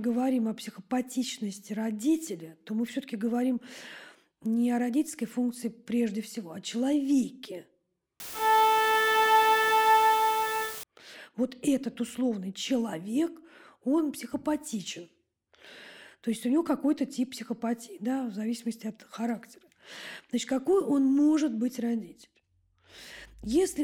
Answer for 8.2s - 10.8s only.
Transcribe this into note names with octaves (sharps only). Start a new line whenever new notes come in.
A4 A5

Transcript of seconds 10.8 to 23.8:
Вот этот условный человек, он психопатичен. То есть у него какой-то тип психопатии, да, в зависимости от характера. Значит, какой он может быть родитель? Если